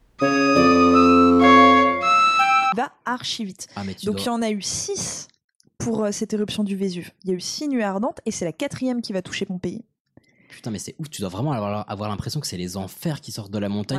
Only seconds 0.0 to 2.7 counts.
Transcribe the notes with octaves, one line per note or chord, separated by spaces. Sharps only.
C#3 C#5 D#6
F2 D5
E6
C#5 F5
E6
G5